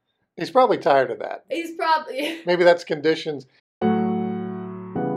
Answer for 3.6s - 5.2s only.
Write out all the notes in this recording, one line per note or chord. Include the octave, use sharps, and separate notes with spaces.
A2 F#3 A3 F#5
C#3 E3 G3 B3 F#5